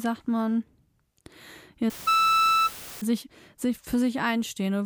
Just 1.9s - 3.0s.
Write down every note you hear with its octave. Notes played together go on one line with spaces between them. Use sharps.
E6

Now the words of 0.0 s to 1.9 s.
sagt man, ja,